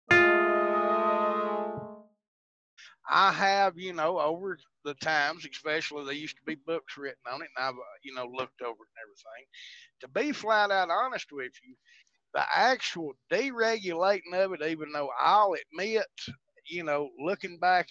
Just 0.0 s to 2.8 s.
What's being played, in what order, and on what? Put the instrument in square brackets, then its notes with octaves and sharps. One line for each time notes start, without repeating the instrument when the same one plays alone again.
[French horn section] G#3 A3 [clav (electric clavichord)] F4 [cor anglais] D#5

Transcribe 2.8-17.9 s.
I have, you know, over the times, especially there used to be books written on it, and I've, uh, you know, looked over it and everything. To be flat out honest with you, the actual deregulating of it, even though I'll admit, you know, looking back